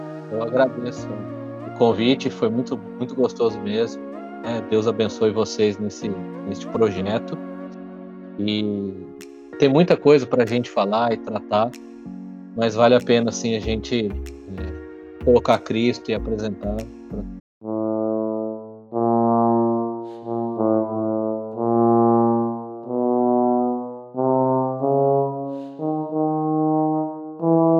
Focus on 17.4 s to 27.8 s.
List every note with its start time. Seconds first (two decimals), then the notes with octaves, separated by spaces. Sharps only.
17.64 A2
18.94 A#2
20.25 A#2
20.57 A2
20.90 A2
21.56 A#2
22.86 B2
24.16 C3
24.82 C#3
25.79 D#3
26.12 D#3
27.42 E3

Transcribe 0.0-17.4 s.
eu agradeço o convite, foi muito, muito gostoso mesmo. É, Deus abençoe vocês nesse, nesse projeto. E tem muita coisa para a gente falar e tratar, mas vale a pena assim a gente é, colocar Cristo e apresentar para